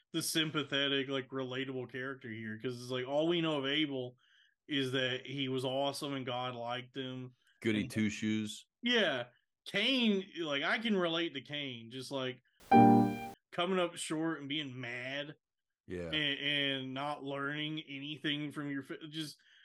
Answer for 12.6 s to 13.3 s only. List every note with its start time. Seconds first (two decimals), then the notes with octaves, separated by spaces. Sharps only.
12.71 A#2 G3 A#3 D4 G5